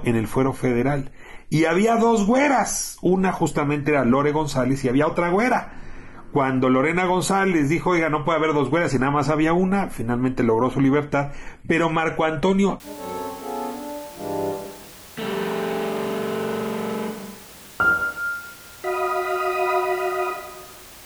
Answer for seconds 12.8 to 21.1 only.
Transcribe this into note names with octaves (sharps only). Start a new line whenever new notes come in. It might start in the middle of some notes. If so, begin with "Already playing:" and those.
G#3 D4
F#2 F#3 C4 A4 C#5
B3 C#4 F4 G#4 A4
D4
G2 E3 G3 G#3 D4 F4
G3 A3
F6
F#4 D#5 F5 B5 D#6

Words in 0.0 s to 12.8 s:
en el fuero federal. Y había dos güeras, una justamente era Lore González y había otra güera. Cuando Lorena González dijo, oiga, no puede haber dos güeras y nada más había una, finalmente logró su libertad, pero Marco Antonio